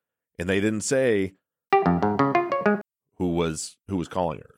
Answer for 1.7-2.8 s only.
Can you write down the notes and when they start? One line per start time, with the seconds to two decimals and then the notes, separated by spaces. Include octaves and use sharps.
1.73 G4
1.86 F2
2.02 G#2
2.19 C#3
2.35 F4
2.52 C#5
2.66 G#3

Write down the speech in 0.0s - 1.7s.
and they didn't say